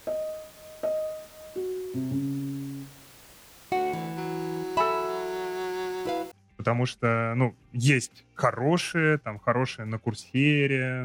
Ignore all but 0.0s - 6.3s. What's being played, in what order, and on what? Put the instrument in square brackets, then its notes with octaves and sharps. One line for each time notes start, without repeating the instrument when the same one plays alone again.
[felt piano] D#5
D#5
F#4
C3
C#3
[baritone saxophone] D2 [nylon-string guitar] F#4 [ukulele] F#5
[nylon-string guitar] E3
[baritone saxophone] F#3
[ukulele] A4 G#5 B5 [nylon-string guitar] E5
[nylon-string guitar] E4 B4 F5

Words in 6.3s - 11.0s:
Потому что, ну, есть хорошие, там, хорошие на Курсере,